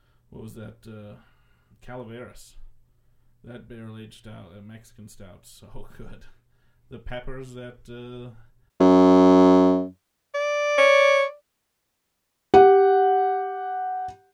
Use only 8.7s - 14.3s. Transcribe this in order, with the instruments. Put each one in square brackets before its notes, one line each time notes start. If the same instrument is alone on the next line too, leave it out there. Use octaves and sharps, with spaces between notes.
[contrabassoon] F#2
[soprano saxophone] D5
[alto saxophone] C#5
[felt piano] G4 F#5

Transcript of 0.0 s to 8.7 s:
what was that? Uh, Calaveras, that barrel aged stout, uh, Mexican stout, so good. The peppers that uh,